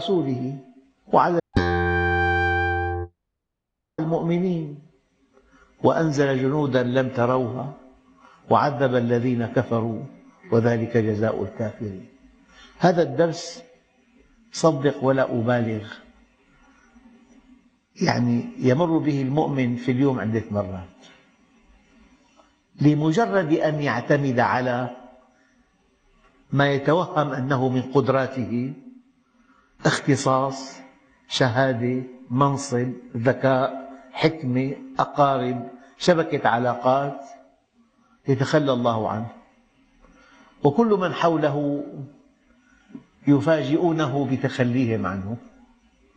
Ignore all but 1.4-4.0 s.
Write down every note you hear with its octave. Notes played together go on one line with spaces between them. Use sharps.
F2 G5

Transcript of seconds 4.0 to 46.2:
المؤمنين وأنزل جنودا لم تروها وعذب الذين كفروا وذلك جزاء الكافرين. هذا الدرس صدق ولا أبالغ. يعني يمر به المؤمن في اليوم عدة مرات لمجرد أن يعتمد على ما يتوهم أنه من قدراته اختصاص شهادة منصب ذكاء حكمة أقارب شبكة علاقات يتخلى الله عنه. وكل من حوله يفاجئونه بتخليهم عنه.